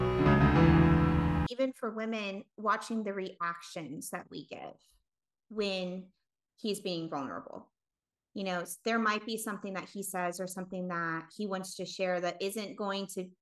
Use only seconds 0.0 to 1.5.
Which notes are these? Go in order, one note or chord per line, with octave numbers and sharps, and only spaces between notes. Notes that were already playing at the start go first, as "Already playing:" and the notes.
Already playing: B1 B2
D3
C#2 C#3
D2 D3
E2 E3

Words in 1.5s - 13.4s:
even for women watching the reactions that we give when he's being vulnerable you know there might be something that he says or something that he wants to share that isn't going to